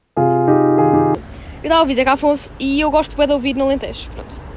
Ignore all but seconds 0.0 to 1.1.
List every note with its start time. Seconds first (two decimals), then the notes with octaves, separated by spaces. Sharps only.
0.17 C3 F4 G#4
0.47 C3 D#4 G4
0.78 D#3 F4 G#4
0.93 D#4 G4